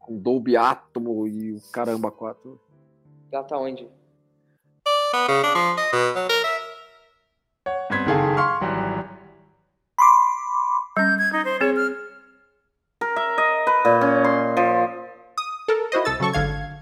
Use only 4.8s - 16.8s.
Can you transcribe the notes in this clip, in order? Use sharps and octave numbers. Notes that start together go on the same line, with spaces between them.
D5
B3
C#3
D4
F3
D#5
B2
F#3
A#4
E5
C#5 F#5
G2 B3 C4 G#6 B6
F#1 D#3 G#4 A4 F5
F5 C6 C#6 F6
G#1 E3 F#3 G3
B5 C6 D6
G3 C#4 G6
G#6
D#4
C5
C4 G#4 C#5
F6
A#4
E5
D#5
B4
A#2
C#4
C6
F3
D#6
A4 A#4
E4 F#4 C5 D#5
C2 A4 E6 A6
C#3 F#3 A4 C#6
G#1 D3 F5 G#6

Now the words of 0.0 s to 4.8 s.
com Dolby Atmo e o caramba 4. Ela tá onde?